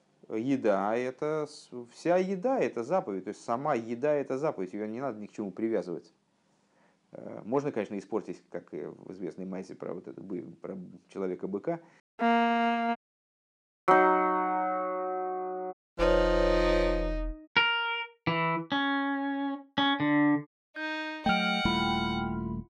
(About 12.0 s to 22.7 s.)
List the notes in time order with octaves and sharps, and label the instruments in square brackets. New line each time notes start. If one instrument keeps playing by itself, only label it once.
[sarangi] A#3
[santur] F#3 D#4
[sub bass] E1 [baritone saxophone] F3 [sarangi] D#4 [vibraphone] B4 C#5
[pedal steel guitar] A#4
E3
C#4
C#4
D3
[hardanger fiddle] D#4 [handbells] G6
[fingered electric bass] F#3 A3 [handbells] D#5 D7 [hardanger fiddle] F#5 [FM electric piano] G5 F6
[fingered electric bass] D#1 G3 A3 [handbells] E4 F4 B5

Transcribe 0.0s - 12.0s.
еда это вся еда это заповедь, то есть сама еда это заповедь, ее не надо ни к чему привязывать. Э, можно, конечно, испортить, как в известной майсе про, вот это, про человека-быка,